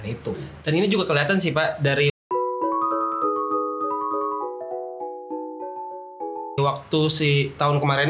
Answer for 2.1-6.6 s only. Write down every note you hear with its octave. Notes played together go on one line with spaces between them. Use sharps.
F#4 B4 B5
E4 A4 C#5 B5
C#6
D#6
E4 A4 C#5 E6
D#6
E6
D#4 G#4 B4 D#6
C#6
D#4 G#4 B4 D#6
D#4 G#4 C#5 D#6
B5
C#6
D#4 G#4 C#5 D#6
C#6
B5
F#4 B4 G#5
E5
F#4 B4 F#5
D#4 F#4 B4 G#5
D#4 F#4 B4 A5
F#4 C#5 A5
A5
F#4 C#5
E4 G#4 B4 G#5
A5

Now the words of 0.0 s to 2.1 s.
itu. Dan ini juga kelihatan sih Pak dari